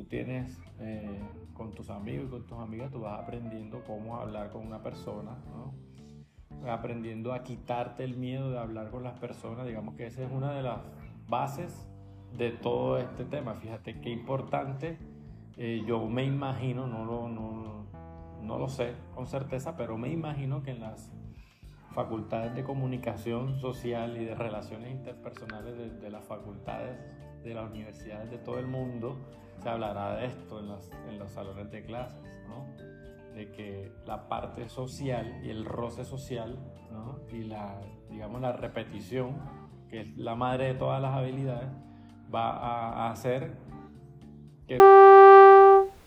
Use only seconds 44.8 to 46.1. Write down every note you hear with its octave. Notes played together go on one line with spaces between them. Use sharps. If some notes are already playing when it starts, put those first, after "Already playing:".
Already playing: G4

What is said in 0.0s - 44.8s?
tienes eh, con tus amigos y con tus amigas, tú vas aprendiendo cómo hablar con una persona, aprendiendo a quitarte el miedo de hablar con las personas. Digamos que esa es una de las bases de todo este tema. Fíjate qué importante. yo me imagino, no lo, no lo sé con certeza, pero me imagino que en las facultades de comunicación social y de relaciones interpersonales de, las facultades de las universidades de todo el mundo se hablará de esto en los, en los salones de clases, ¿no? de que la parte social y el roce social ¿no? y la, digamos, la repetición, que es la madre de todas las habilidades, va a hacer que